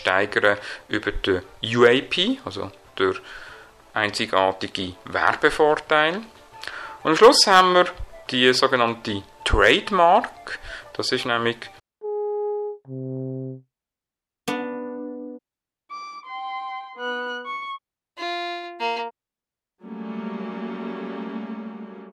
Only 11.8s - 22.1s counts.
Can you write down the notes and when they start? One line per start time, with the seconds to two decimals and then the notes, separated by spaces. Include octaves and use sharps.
12.03 G#4
12.87 C3
14.48 B3 D4
15.91 D6
16.26 G5 C6
16.96 B3 F#6
17.46 C#6
18.18 F4
18.80 A#3
19.84 F#3 G3 A3 A#3 C#4